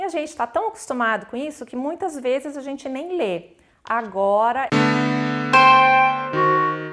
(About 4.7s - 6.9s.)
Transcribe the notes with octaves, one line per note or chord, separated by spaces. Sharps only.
D3 A3 B3
C5 G5
D#3 F#4